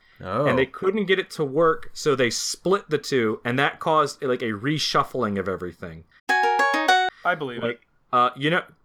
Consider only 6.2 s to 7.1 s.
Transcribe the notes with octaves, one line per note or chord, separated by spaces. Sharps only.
F#4 G#5
A#4
C#5
D#4
F#4 F#5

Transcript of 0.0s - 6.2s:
Oh, and they couldn't get it to work, so they split the two, and that caused like a reshuffling of everything.